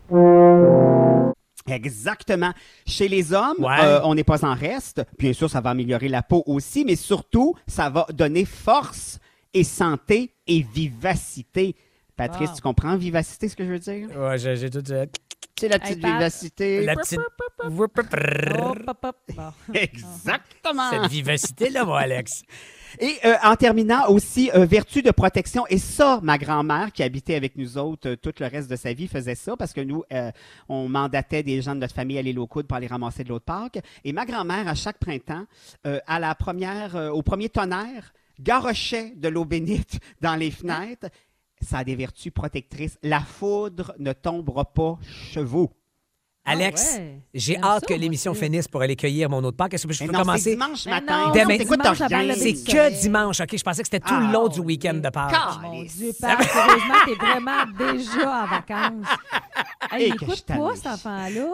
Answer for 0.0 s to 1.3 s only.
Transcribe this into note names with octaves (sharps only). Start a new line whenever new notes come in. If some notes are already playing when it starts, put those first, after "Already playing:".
F3
C3 E3 F3 A#3